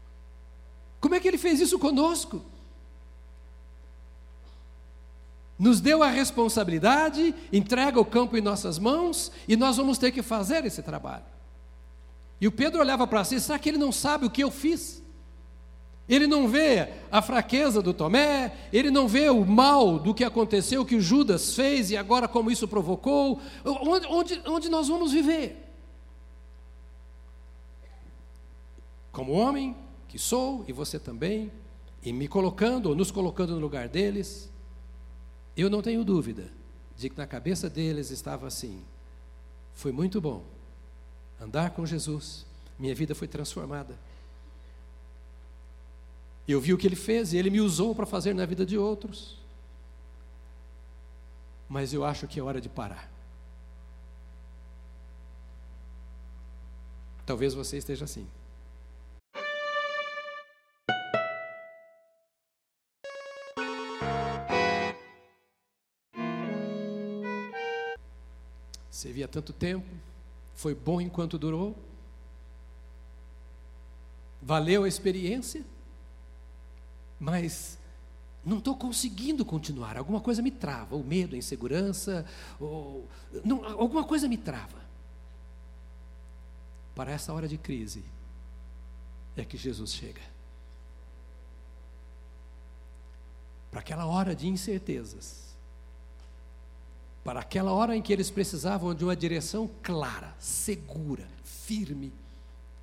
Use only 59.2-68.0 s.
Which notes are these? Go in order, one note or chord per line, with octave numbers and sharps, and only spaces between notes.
D5
F#5
E5
C#5
C4 A4 A#5 C#6 F#6 D#7
C#2 A#4 F5
F2 G#2 G#3 F#4 B4 G5 G#5
E3 A#3 F4
G#3 C#5
B4
A#4 G5